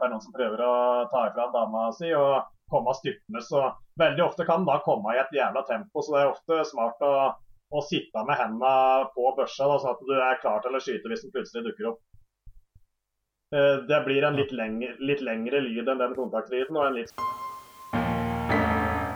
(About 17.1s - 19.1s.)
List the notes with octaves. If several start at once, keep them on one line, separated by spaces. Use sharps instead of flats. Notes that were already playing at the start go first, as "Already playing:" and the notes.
C6
D#2 A#2 F3
E1 A1 G2 A3 B6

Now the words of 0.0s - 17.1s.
det er noen som prøver å ta ifra dama si og komme styrtende. Så veldig ofte kan han da komme i et jævla tempo, så det er ofte smart å, å sitte med hendene på børsa, da, sånn at du er klar til å skyte hvis den plutselig dukker opp. Eh, det blir en litt lengre, litt lengre, lyd enn den kontaktlyden, og en litt